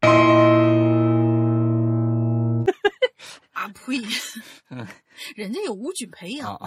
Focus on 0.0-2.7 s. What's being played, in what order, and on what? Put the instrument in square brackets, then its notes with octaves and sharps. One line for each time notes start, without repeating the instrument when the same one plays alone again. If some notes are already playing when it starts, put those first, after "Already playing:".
[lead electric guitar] A#2 E4 [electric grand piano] D#5 C6